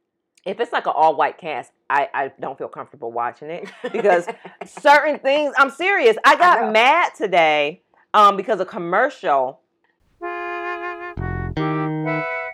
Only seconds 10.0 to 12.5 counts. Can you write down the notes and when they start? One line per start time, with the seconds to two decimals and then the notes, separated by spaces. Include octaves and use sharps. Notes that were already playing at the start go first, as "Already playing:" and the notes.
10.20 F4 G#4
11.17 F1 F#4
11.57 D#3 E4 G4
12.03 B4 E5 F#5